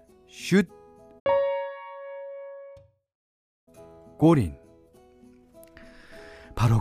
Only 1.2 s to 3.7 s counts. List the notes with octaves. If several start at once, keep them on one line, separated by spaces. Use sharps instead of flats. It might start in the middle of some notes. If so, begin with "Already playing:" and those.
C#5 A#5